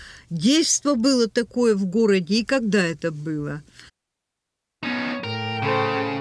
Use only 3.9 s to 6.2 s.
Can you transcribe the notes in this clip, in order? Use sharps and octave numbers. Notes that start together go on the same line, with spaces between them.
B3 C#4 D#4
A2 A#4 G5
C#3 A4 C5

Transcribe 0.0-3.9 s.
Действо было такое в городе и когда это было.